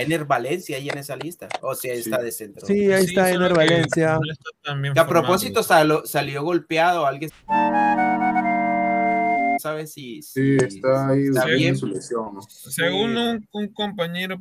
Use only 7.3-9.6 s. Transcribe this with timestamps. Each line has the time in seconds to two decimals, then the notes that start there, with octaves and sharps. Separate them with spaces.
7.49 D3 G3 A#3 D#4 A5
7.72 G#5
7.97 F#5
8.20 F#5
8.34 F#5
8.43 F5
9.36 G3 A#3 C#4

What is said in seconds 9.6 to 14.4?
sabe si, Sí, si está ahí está bien bien? su lesión. ¿no? Según un, un compañero